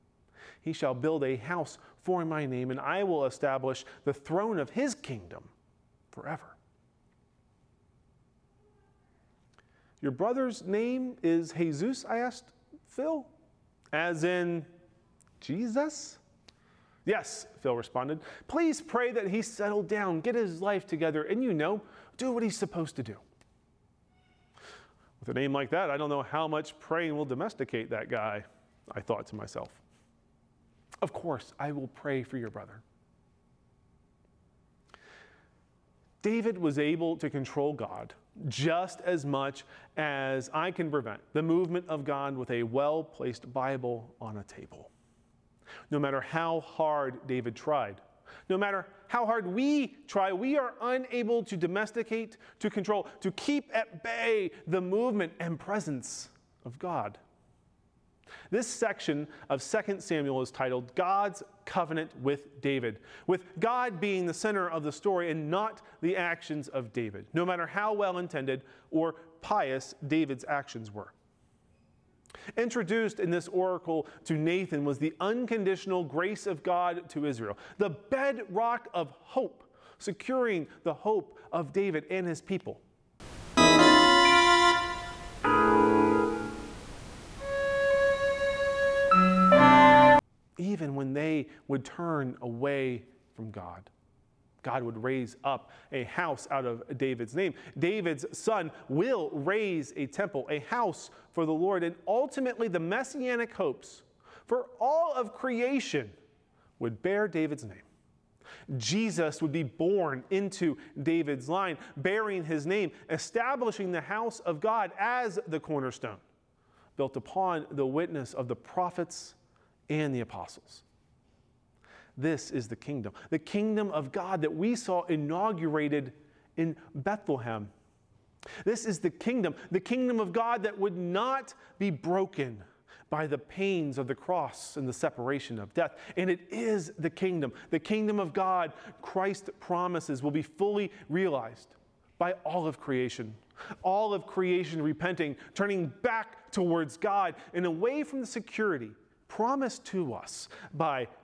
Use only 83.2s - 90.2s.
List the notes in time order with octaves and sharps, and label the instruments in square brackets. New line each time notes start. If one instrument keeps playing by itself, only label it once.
[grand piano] E2 D#4 A#4 [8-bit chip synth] E4 D#6 B6
[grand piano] C#4 [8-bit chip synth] F4 B5 A6
[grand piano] D7
[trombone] A2 [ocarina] D4 [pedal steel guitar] G#4 A#4 B4
[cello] C#5
[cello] F#3 [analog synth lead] E6
[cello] C3 D4 [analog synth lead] D5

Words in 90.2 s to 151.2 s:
even when they would turn away from God. God would raise up a house out of David's name. David's son will raise a temple, a house for the Lord, and ultimately the messianic hopes for all of creation would bear David's name. Jesus would be born into David's line, bearing his name, establishing the house of God as the cornerstone, built upon the witness of the prophets and the apostles. This is the kingdom, the kingdom of God that we saw inaugurated in Bethlehem. This is the kingdom, the kingdom of God that would not be broken by the pains of the cross and the separation of death. And it is the kingdom. The kingdom of God, Christ promises, will be fully realized by all of creation. All of creation repenting, turning back towards God and away from the security promised to us by